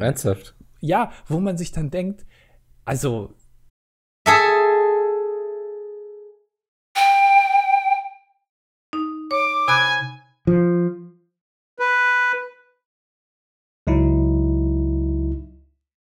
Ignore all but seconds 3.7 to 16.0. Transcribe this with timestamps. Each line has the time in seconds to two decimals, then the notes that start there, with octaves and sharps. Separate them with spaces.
4.26 G#4 A4 E5
6.96 G5
8.93 D#4
9.31 C#5 D6
9.68 C3 G#5 B5 F#6
10.47 F3
11.79 B4
13.87 C#2 F#3 D#4 E4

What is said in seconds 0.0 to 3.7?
Ernsthaft? Ja, wo man sich dann denkt, also